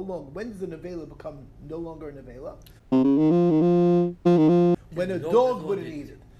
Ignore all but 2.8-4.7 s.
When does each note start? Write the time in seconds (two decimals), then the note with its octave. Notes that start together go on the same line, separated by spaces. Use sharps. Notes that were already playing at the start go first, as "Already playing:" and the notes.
2.92 C3
3.04 C#3
3.18 D#3
3.31 F3
3.50 D#3
3.62 F3
4.26 F3
4.37 D#3
4.49 F3